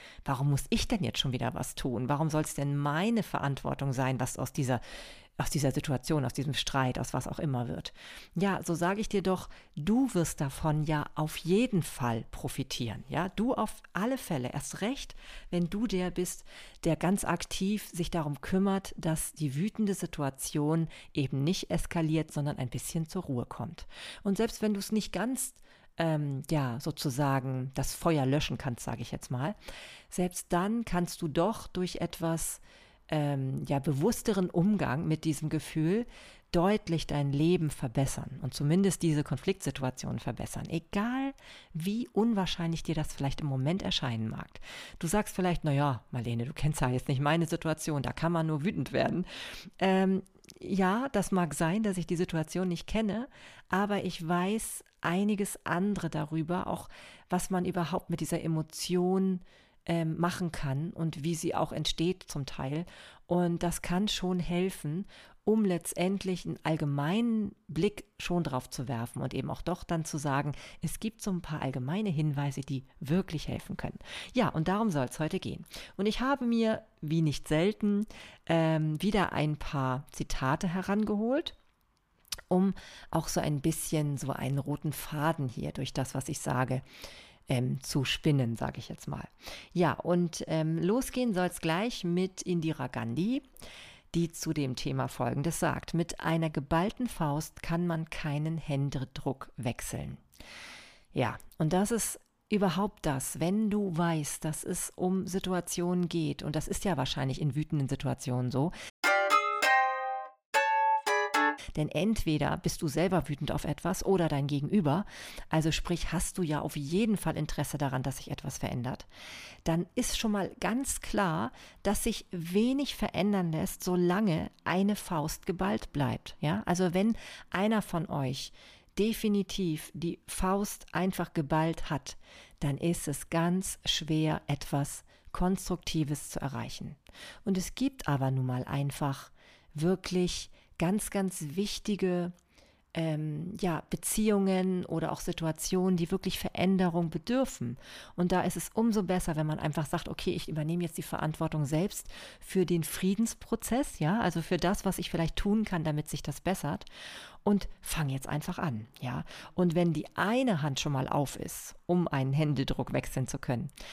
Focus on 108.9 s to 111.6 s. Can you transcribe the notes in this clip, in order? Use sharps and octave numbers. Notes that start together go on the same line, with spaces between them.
F4 G4 A4 D5
G#4 D#6 E6
C5 D#5 G5 C6
C#5 A5 F#6
G#4 D5 B5
A3 D4 G#4